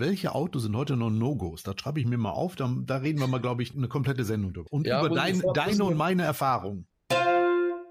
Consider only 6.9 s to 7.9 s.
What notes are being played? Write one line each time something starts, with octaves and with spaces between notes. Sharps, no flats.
F4 C5 F5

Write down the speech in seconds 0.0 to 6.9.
Welche Autos sind heute noch No-Gos? Da schreibe ich mir mal auf, da, da reden wir mal, glaube ich, eine komplette Sendung drüber. Und ja, über dein, vor, deine und meine Erfahrung.